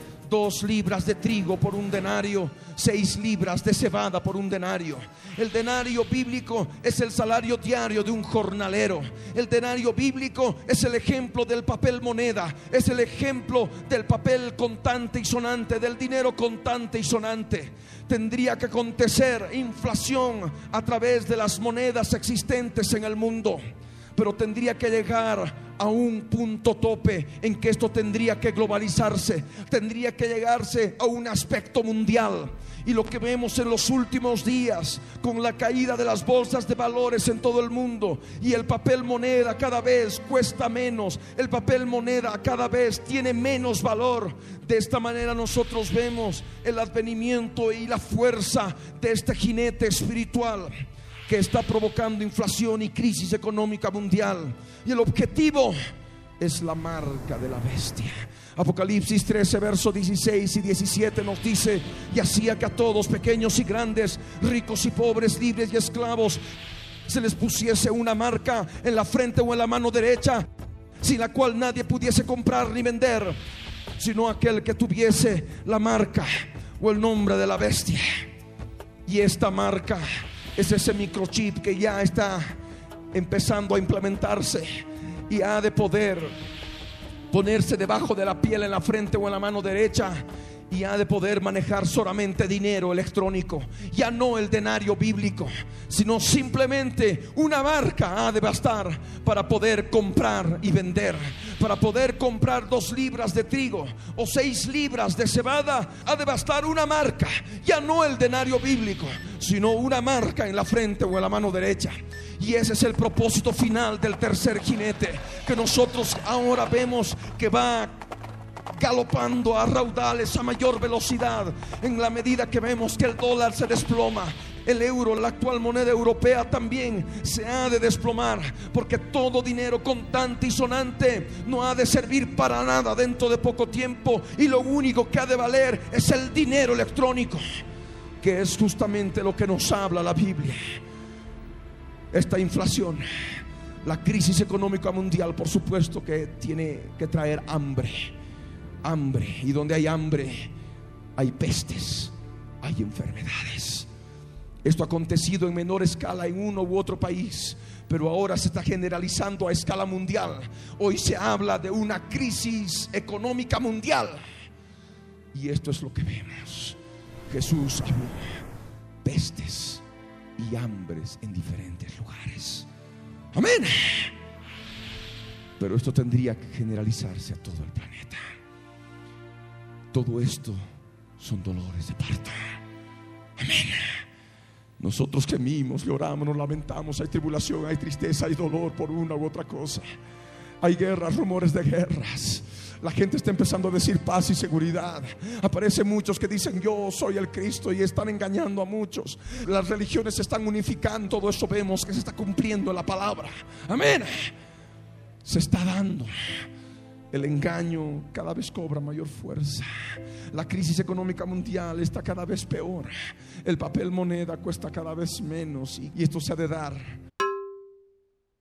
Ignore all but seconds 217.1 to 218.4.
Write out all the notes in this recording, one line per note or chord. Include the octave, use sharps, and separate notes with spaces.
G4 C6 E6 G#6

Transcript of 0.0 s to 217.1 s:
dos libras de trigo por un denario, seis libras de cebada por un denario. El denario bíblico es el salario diario de un jornalero. El denario bíblico es el ejemplo del papel moneda, es el ejemplo del papel contante y sonante, del dinero contante y sonante. Tendría que acontecer inflación a través de las monedas existentes en el mundo pero tendría que llegar a un punto tope en que esto tendría que globalizarse, tendría que llegarse a un aspecto mundial. Y lo que vemos en los últimos días, con la caída de las bolsas de valores en todo el mundo y el papel moneda cada vez cuesta menos, el papel moneda cada vez tiene menos valor. De esta manera nosotros vemos el advenimiento y la fuerza de este jinete espiritual que está provocando inflación y crisis económica mundial. Y el objetivo es la marca de la bestia. Apocalipsis 13, versos 16 y 17 nos dice, y hacía que a todos, pequeños y grandes, ricos y pobres, libres y esclavos, se les pusiese una marca en la frente o en la mano derecha, sin la cual nadie pudiese comprar ni vender, sino aquel que tuviese la marca o el nombre de la bestia. Y esta marca es ese microchip que ya está empezando a implementarse y ha de poder ponerse debajo de la piel en la frente o en la mano derecha y ha de poder manejar solamente dinero electrónico, ya no el denario bíblico, sino simplemente una marca ha de bastar para poder comprar y vender, para poder comprar dos libras de trigo o seis libras de cebada, ha de bastar una marca, ya no el denario bíblico, sino una marca en la frente o en la mano derecha. Y ese es el propósito final del tercer jinete, que nosotros ahora vemos que va galopando a raudales a mayor velocidad en la medida que vemos que el dólar se desploma. El euro, la actual moneda europea, también se ha de desplomar porque todo dinero contante y sonante no ha de servir para nada dentro de poco tiempo y lo único que ha de valer es el dinero electrónico, que es justamente lo que nos habla la Biblia. Esta inflación, la crisis económica mundial, por supuesto que tiene que traer hambre hambre. Y donde hay hambre, hay pestes, hay enfermedades. Esto ha acontecido en menor escala en uno u otro país, pero ahora se está generalizando a escala mundial. Hoy se habla de una crisis económica mundial. Y esto es lo que vemos. Jesús habló pestes y hambres en diferentes lugares. Amén. Pero esto tendría que generalizarse a todo el planeta. Todo esto son dolores de parto. Amén. Nosotros gemimos, lloramos, nos lamentamos, hay tribulación, hay tristeza, hay dolor por una u otra cosa. Hay guerras, rumores de guerras. La gente está empezando a decir paz y seguridad. Aparecen muchos que dicen yo soy el Cristo y están engañando a muchos. Las religiones se están unificando. Todo eso vemos que se está cumpliendo la palabra. Amén. Se está dando. El engaño cada vez cobra mayor fuerza. La crisis económica mundial está cada vez peor. El papel moneda cuesta cada vez menos y esto se ha de dar